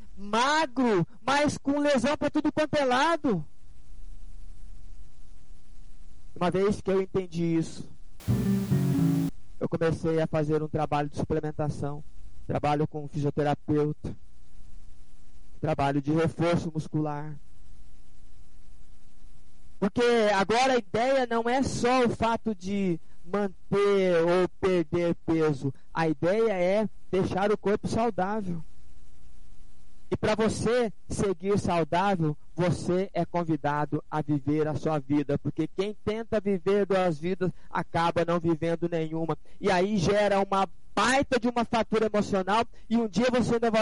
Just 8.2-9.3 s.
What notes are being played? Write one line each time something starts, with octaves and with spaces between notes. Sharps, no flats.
A#1 B2 G3 A3
G3
C#3 F#3
E3 C#4